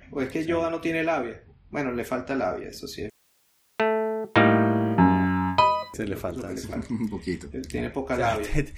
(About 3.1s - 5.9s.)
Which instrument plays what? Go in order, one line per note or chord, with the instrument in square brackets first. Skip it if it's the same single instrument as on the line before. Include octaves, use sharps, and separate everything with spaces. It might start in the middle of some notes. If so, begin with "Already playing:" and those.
[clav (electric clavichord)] A3
[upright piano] A2 [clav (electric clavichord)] G3 A#3 D#4
[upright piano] F#2
[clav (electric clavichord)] D#5 [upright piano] B5